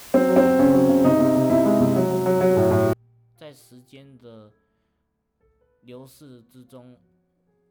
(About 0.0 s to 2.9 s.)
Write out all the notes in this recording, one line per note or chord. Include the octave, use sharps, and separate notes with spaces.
F#3 C4
F#3
C4
F#3
C#3 C#4
F#3
C#3
C3 D#4
C3
C3
C3 E4
G#3
C3
F#3
F#3
F#3
F#3
A2
A2